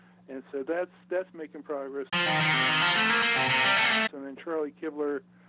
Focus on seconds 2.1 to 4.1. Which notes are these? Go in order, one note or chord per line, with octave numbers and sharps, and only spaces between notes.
F3
D#3
D#3
C3
D#3
F3
A3
A#3
A#3
C3
C3
G3
A3
A#3
A3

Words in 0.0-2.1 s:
and so that's that's making progress.